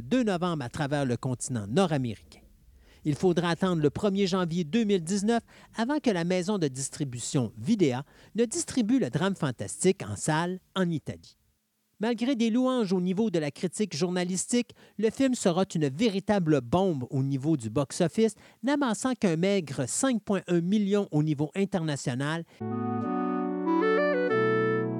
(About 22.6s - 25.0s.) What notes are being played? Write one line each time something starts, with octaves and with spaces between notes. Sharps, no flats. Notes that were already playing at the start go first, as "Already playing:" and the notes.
Already playing: A2 A3 F#4
B3
F#3 D4 F#4
E4
A4
D5
B4
B2 F#3 A3 E4 A4